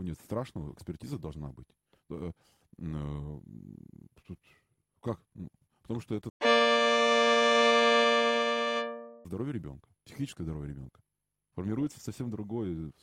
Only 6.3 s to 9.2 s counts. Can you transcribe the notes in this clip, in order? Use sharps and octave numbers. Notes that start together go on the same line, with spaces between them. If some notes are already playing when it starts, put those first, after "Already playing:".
A#3 D5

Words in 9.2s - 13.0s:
здоровье ребенка, психическое здоровье ребенка. Формируется совсем другое